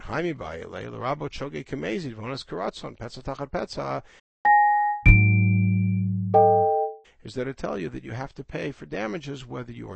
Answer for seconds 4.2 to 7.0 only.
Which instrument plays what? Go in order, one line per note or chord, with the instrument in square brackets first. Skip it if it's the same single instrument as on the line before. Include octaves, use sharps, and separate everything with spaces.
[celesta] G#5 A#6
[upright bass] G#2 F#3 [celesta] D7
[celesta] A4 D#5 G5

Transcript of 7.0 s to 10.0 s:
is there to tell you that you have to pay for damages whether you are